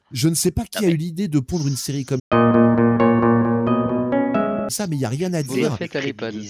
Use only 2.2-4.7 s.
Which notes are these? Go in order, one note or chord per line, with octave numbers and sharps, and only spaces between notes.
A#2 D#5
A#2
A#2
A#2 C#5
A#2
A#2
B2 D#5
B2
C#4
G#3 E5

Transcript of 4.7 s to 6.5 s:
ça, mais il y a rien à Boba dire. Fett à